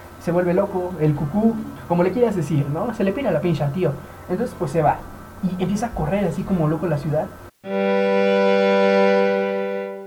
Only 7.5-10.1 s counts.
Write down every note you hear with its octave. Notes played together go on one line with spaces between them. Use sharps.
G3 B4